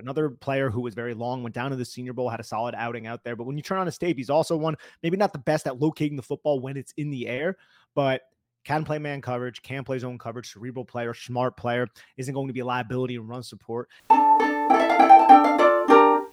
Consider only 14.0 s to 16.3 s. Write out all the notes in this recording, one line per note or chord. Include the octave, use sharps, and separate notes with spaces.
D4 A4 A5
D4 A4
E4 A4 G5
E5
F5
E4 A4 G5
G5
A5
D4 A4 G5
F5
F4 A4 D5
D4 G4 A#4